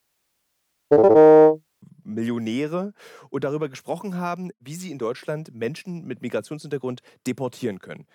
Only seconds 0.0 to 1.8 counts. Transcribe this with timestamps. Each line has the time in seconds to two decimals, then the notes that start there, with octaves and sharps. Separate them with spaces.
0.92 D3
0.98 A2
1.03 G3
1.09 A2
1.15 D#3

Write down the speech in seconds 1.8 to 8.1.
Millionäre, und darüber gesprochen haben, wie sie in Deutschland Menschen mit Migrationshintergrund deportieren können.